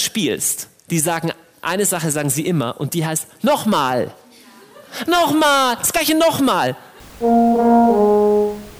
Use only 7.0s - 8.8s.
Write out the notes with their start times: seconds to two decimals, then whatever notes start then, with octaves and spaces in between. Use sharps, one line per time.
7.22 A#3
7.55 A#3
7.89 G#3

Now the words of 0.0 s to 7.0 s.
spielst, die sagen, eine Sache sagen sie immer und die heißt nochmal. Nochmal, das gleiche nochmal.